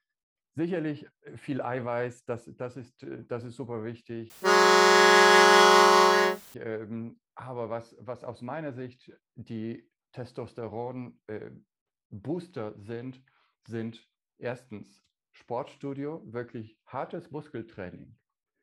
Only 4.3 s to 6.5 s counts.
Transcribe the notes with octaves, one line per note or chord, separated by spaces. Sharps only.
F#3 G#3